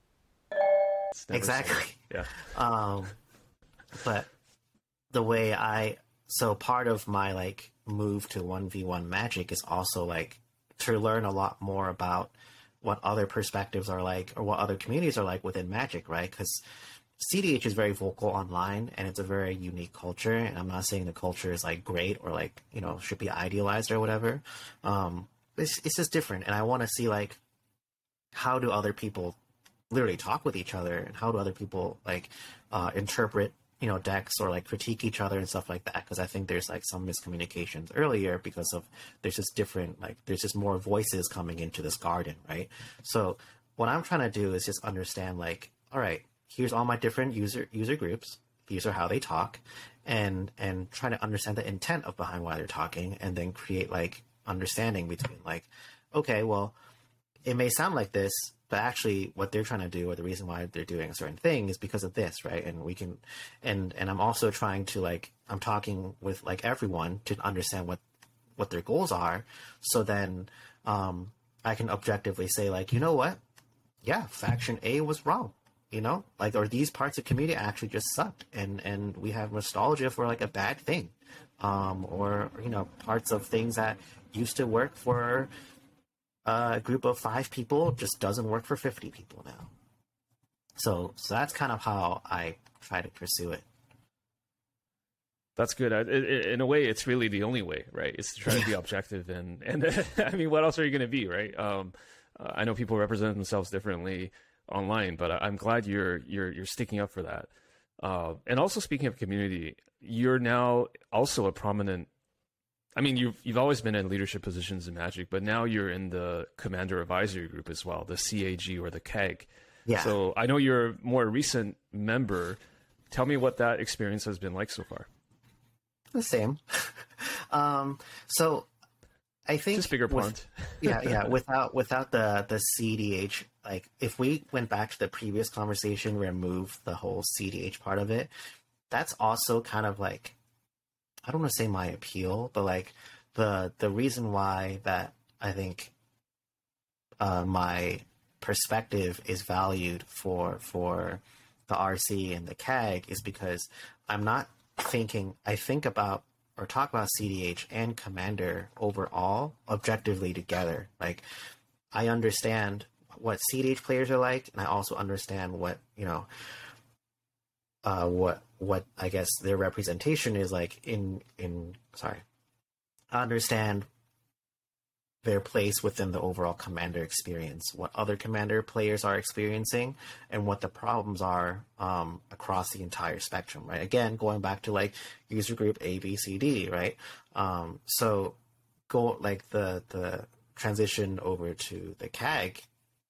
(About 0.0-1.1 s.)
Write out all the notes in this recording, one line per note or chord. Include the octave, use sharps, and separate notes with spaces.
D5 D#5 G5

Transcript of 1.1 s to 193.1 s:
Exactly. Yeah. Um, but the way I so part of my like move to one v one Magic is also like to learn a lot more about what other perspectives are like or what other communities are like within Magic, right? Because CDH is very vocal online and it's a very unique culture. And I'm not saying the culture is like great or like, you know, should be idealized or whatever. Um, it's, it's just different. And I want to see like how do other people literally talk with each other and how do other people like uh, interpret you know decks or like critique each other and stuff like that because i think there's like some miscommunications earlier because of there's just different like there's just more voices coming into this garden right so what i'm trying to do is just understand like all right here's all my different user user groups these are how they talk and and try to understand the intent of behind why they're talking and then create like understanding between like okay well it may sound like this, but actually what they're trying to do or the reason why they're doing a certain thing is because of this, right? And we can and and I'm also trying to like I'm talking with like everyone to understand what what their goals are so then um I can objectively say like, you know what? Yeah, faction A was wrong. You know, like or these parts of community actually just suck, and and we have nostalgia for like a bad thing, um, or you know parts of things that used to work for a group of five people just doesn't work for 50 people now. So, so that's kind of how I try to pursue it. That's good. It, it, in a way, it's really the only way, right? It's to try to be objective, and and I mean, what else are you going to be, right? Um, uh, I know people represent themselves differently online, but I'm glad you're you're you're sticking up for that. Uh, and also, speaking of community, you're now also a prominent I mean, you've you've always been in leadership positions in Magic, but now you're in the Commander Advisory Group as well, the CAG or the CAG. Yeah. So I know you're a more recent member. Tell me what that experience has been like so far. The same. um, so I think just bigger with, yeah, yeah. Without without the the CDH, like if we went back to the previous conversation, remove the whole CDH part of it, that's also kind of like I don't want to say my appeal, but like the the reason why that I think uh, my perspective is valued for for the RC and the CAG is because I'm not thinking, I think about or talk about CDH and Commander overall objectively together. Like, I understand what CDH players are like, and I also understand what you know, uh, what what I guess their representation is like in in sorry, I understand their place within the overall commander experience, what other commander players are experiencing, and what the problems are um, across the entire spectrum, right? Again, going back to like user group A, B, C, D, right? Um, so go like the the transition over to the CAG.